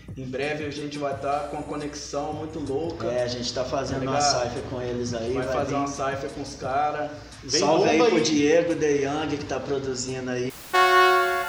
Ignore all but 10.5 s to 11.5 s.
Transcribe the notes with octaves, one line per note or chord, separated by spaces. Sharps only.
F#4 C#5 F5 A5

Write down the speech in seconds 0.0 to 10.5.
Em breve a gente vai estar tá com uma conexão muito louca. É, a gente tá fazendo tá uma cipher com eles aí. Vai, vai fazer vir. uma cipher com os caras. Vem Salve aí bomba pro aí. Diego De Young que tá produzindo aí.